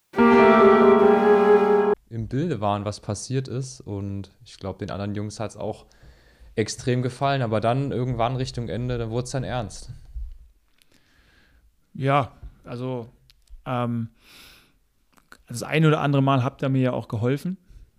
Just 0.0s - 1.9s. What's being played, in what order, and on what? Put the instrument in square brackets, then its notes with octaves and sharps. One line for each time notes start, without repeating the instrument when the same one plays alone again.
[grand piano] A#3 [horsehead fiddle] G4
[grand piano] A#3
A3
G#3
G#3
[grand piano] G3 [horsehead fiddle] G#4